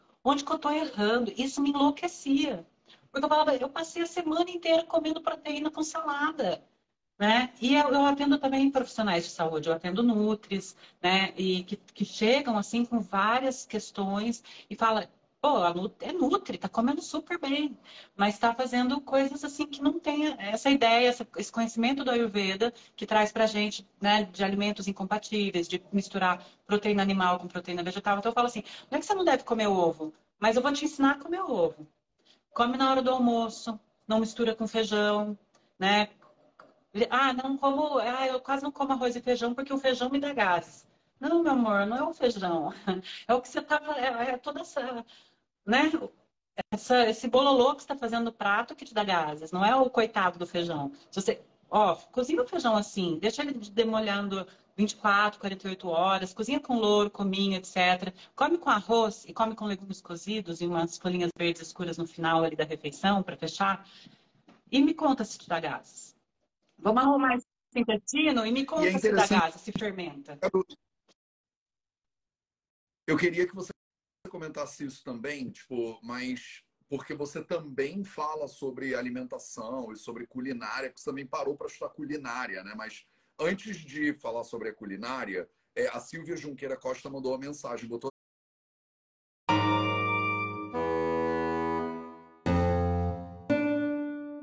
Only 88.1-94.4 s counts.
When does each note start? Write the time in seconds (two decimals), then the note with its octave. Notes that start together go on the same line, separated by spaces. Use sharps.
89.49 G#2 F#3 A#4 A#5 D6
90.73 E2 B3
92.46 F2
93.50 D4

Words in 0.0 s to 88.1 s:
Onde que eu tô errando? Isso me enlouquecia. Porque eu falava, eu passei a semana inteira comendo proteína com salada. Né? E eu, eu, atendo também profissionais de saúde, eu atendo nutris, né? E que, que chegam assim com várias questões e fala, Pô, é Nutri, tá comendo super bem, mas está fazendo coisas assim que não tem essa ideia, esse conhecimento do Ayurveda que traz pra gente, né, de alimentos incompatíveis, de misturar proteína animal com proteína vegetal. Então eu falo assim, não é que você não deve comer ovo, mas eu vou te ensinar a comer ovo. Come na hora do almoço, não mistura com feijão, né? Ah, não como, ah, eu quase não como arroz e feijão porque o feijão me dá gases. Não, meu amor, não é o feijão. É o que você tava, é, é toda essa né? Essa, esse bololô que está fazendo no prato que te dá gases, não é o coitado do feijão. Se você, ó, cozinha o feijão assim, deixa ele demolhando 24, 48 horas, cozinha com louro, cominho, etc. Come com arroz e come com legumes cozidos e umas folhinhas verdes escuras no final ali da refeição para fechar. E me conta se te dá gases. Vamos arrumar esse intestino e me conta e é se dá gases, se fermenta. Eu queria que você comentasse isso também, tipo, mas porque você também fala sobre alimentação e sobre culinária, que você também parou para estudar culinária, né? Mas antes de falar sobre a culinária, é, a Silvia Junqueira Costa mandou uma mensagem, botou